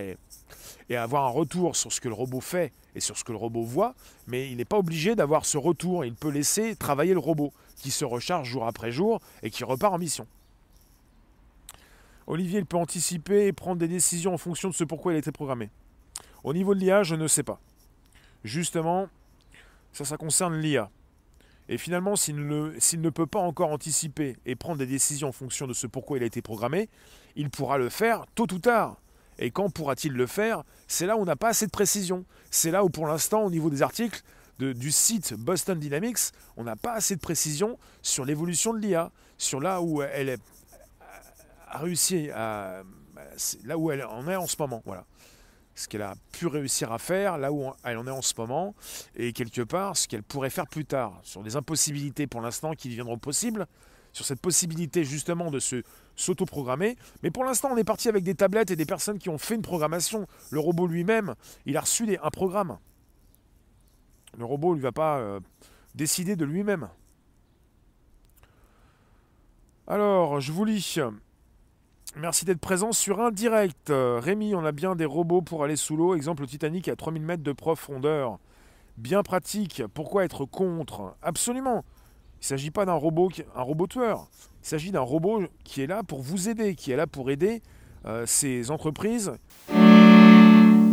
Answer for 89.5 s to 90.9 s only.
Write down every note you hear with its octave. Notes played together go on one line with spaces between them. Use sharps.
F#3 A3 D4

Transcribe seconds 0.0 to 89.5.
et, avoir un retour sur ce que le robot fait et sur ce que le robot voit, mais il n'est pas obligé d'avoir ce retour, il peut laisser travailler le robot, qui se recharge jour après jour et qui repart en mission. Olivier, il peut anticiper et prendre des décisions en fonction de ce pourquoi il a été programmé. Au niveau de l'IA, je ne sais pas. Justement, ça, ça concerne l'IA. Et finalement, s'il ne, peut pas encore anticiper et prendre des décisions en fonction de ce pourquoi il a été programmé, il pourra le faire tôt ou tard. Et quand pourra-t-il le faire? C'est là où on n'a pas assez de précision. C'est là où pour l'instant, au niveau des articles du site Boston Dynamics, on n'a pas assez de précision sur l'évolution de l'IA, sur là où elle a réussi à... là où elle en est en ce moment. Voilà ce qu'elle a pu réussir à faire, là où elle en est en ce moment, et quelque part ce qu'elle pourrait faire plus tard, sur des impossibilités pour l'instant qui deviendront possibles, sur cette possibilité justement de se s'autoprogrammer. Mais pour l'instant, on est parti avec des tablettes et des personnes qui ont fait une programmation. Le robot lui-même, il a reçu un programme. Le robot ne va pas euh, décider de lui-même. Alors, je vous lis. Merci d'être présent sur un direct. Rémi, on a bien des robots pour aller sous l'eau. Exemple, le Titanic à 3000 mètres de profondeur. Bien pratique. Pourquoi être contre? Absolument. Il ne s'agit pas d'un robot, un robot tueur. Il s'agit d'un robot qui est là pour vous aider, qui est là pour aider euh, ces entreprises